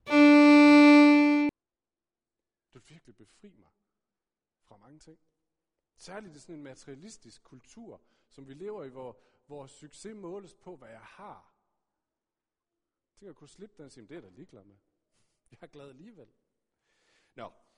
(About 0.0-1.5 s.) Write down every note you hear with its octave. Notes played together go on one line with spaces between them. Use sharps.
D4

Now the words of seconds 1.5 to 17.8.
Det vil virkelig befri mig fra mange ting. Særligt i sådan en materialistisk kultur, som vi lever i, hvor, hvor succes måles på, hvad jeg har. Tænk at kunne slippe den og sige, det er da ligeglad med. Jeg er glad alligevel. Nå,